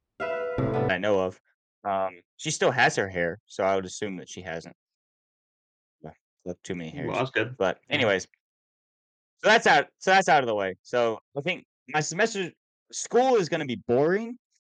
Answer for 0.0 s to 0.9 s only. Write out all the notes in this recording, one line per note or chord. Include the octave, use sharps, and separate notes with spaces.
B4 E5 F5
A2 C3 A3
B3 D4